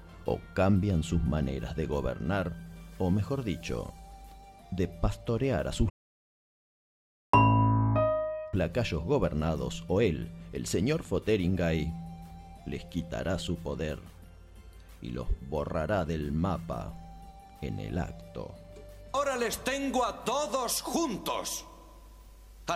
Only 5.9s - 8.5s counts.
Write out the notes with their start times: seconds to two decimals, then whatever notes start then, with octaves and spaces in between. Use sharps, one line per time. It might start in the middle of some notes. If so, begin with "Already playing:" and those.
7.33 A1 B5
7.96 D#5 D#6